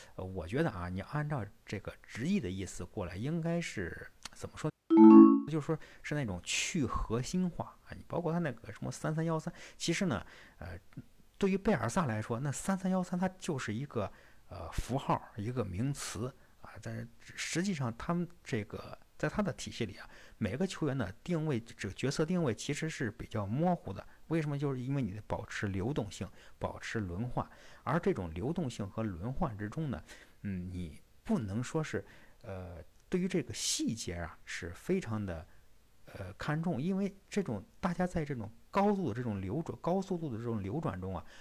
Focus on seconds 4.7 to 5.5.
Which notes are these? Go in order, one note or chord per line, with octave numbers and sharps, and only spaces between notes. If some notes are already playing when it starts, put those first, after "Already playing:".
E4
A3
E4
C#4